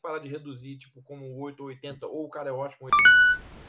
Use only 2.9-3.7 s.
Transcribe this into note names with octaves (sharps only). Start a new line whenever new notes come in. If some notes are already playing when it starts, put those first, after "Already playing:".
D6
C#7
F#6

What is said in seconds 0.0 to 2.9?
que parar de reduzir, tipo, como 8 ou 80, ou o cara é ótimo ou